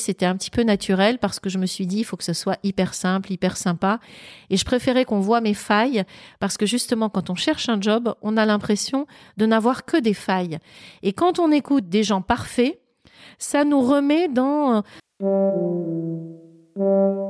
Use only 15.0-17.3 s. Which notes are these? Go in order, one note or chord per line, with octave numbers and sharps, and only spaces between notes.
G3
F3
E3
G3